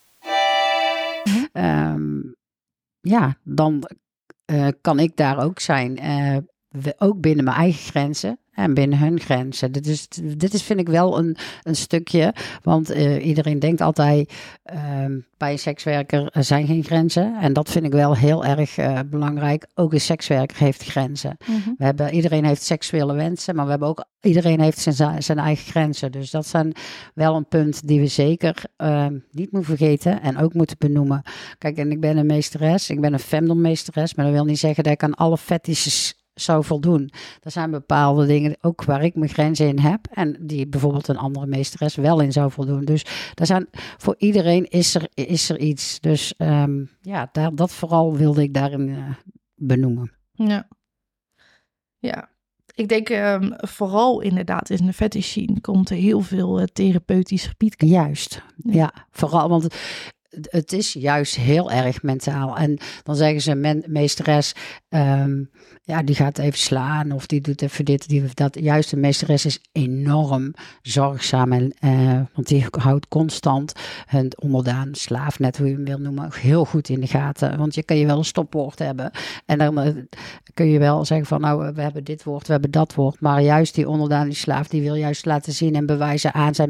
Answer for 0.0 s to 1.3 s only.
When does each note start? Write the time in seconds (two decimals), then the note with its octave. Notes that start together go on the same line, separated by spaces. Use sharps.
0.25 E4 D5 G5